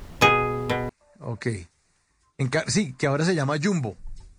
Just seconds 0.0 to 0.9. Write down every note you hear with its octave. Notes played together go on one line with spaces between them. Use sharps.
B2 G#4
B2